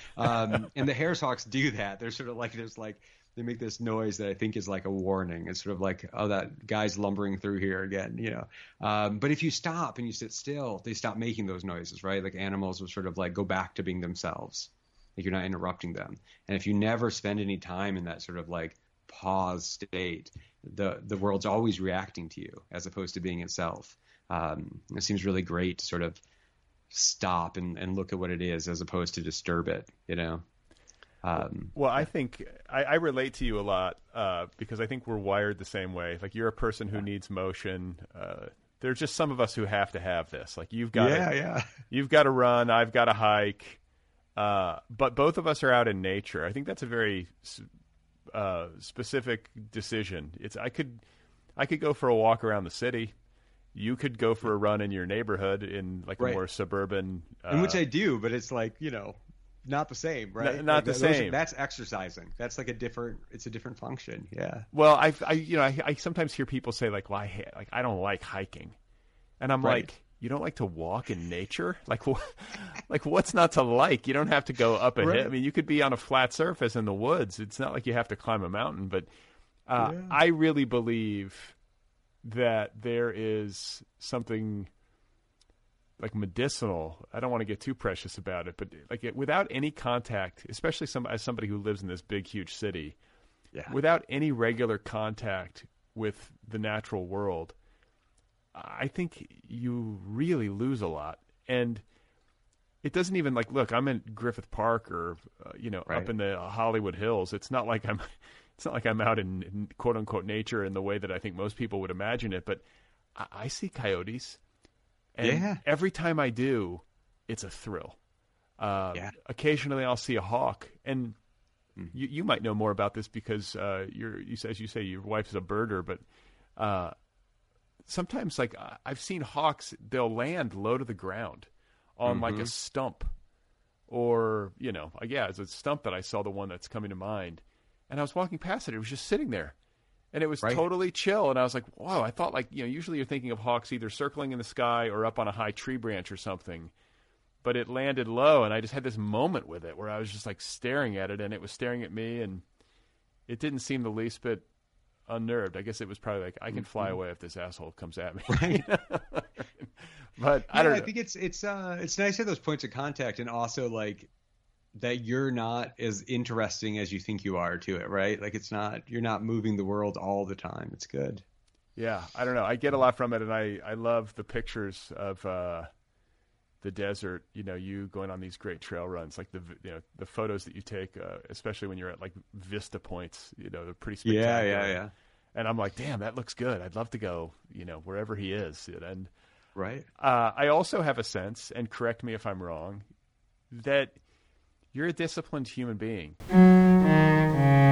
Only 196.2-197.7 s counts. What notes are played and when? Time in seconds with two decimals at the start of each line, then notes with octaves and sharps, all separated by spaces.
196.31 F#3
196.83 D#3
197.34 C#3